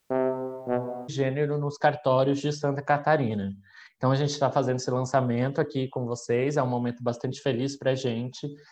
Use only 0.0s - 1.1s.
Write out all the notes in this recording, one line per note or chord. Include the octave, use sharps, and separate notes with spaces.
C3
B2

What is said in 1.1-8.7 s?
gênero nos cartórios de Santa Catarina. Então a gente está fazendo esse lançamento aqui com vocês, é um momento bastante feliz para a gente.